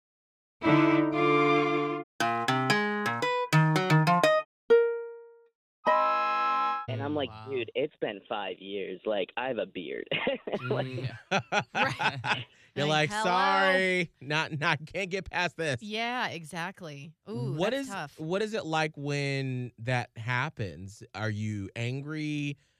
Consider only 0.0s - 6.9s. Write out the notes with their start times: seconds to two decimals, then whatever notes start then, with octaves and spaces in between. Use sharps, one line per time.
0.64 D3 D#4 E4
1.14 D3 F4 D6
2.20 A#2
2.48 C3
2.70 G#3
3.06 A#2
3.22 B4
3.53 D#3
3.76 F#3
3.90 D#3
4.07 F3
4.23 D#5
4.70 A#4
5.87 D#5 G#5 B5 C6 E6